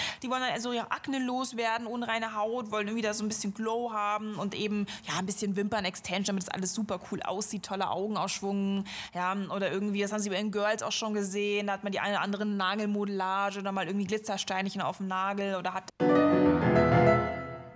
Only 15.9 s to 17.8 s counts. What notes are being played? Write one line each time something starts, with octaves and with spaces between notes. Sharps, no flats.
D3 F#3 B3
D5
G2 D#5
D3 F#3 B3
E2
C3 F3 G#3 B3
E2 E5
C3 F3 G#3 B3 F5
E5